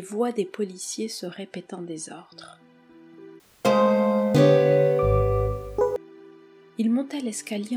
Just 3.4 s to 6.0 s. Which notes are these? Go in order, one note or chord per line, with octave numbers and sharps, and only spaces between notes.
G#3 A3 C5 F5 C6
D3 B3 G4 C#5
G#1 D6
G#4 B4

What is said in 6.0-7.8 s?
Ils montaient l'escalier